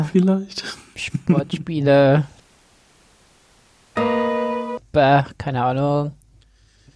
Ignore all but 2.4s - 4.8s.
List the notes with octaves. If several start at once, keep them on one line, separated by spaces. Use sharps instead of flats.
A#3 B4 D#5 A#5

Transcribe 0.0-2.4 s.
vielleicht? Sportspiele,